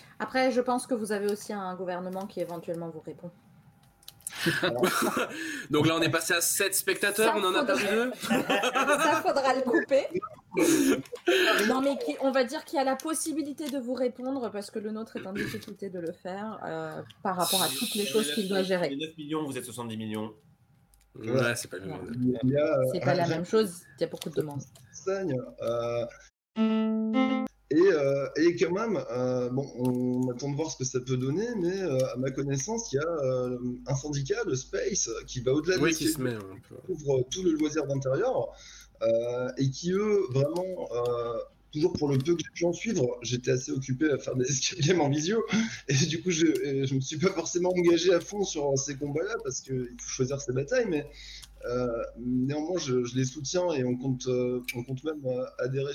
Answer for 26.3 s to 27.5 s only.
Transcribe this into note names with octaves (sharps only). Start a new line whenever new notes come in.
A3
C4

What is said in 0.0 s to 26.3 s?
Après, je pense que vous avez aussi un gouvernement qui éventuellement vous répond. Donc là, on est passé à 7 spectateurs, Ça on en a faudra- perdu deux. Ça faudra le couper. non, mais qui, on va dire qu'il y a la possibilité de vous répondre parce que le nôtre est en difficulté de le faire euh, par rapport à toutes les choses qu'il doit gérer. Les 9 millions, vous êtes 70 millions. Ouais, c'est pas a, euh, C'est pas la même chose, il y a beaucoup de demandes. euh,